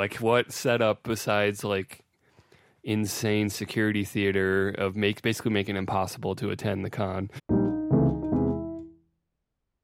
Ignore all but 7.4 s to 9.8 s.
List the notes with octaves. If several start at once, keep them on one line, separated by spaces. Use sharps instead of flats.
A#1 A#2 G3 D#4
C#2 C3 E3 A3
D#4
E2 C3 E3 G#3 E4